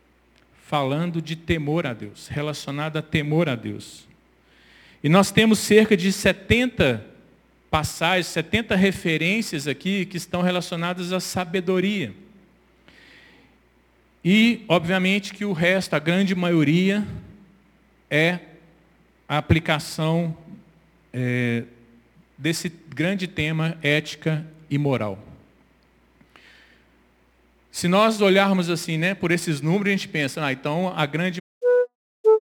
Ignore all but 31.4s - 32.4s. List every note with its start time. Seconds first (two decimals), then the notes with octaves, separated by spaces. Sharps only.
31.63 B4
32.25 A4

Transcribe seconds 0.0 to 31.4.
falando de temor a Deus, relacionado a temor a Deus. E nós temos cerca de 70 passagens, 70 referências aqui que estão relacionadas à sabedoria. E, obviamente, que o resto, a grande maioria, é a aplicação é, desse grande tema ética e moral. Se nós olharmos assim, né, por esses números, a gente pensa, ah, então a grande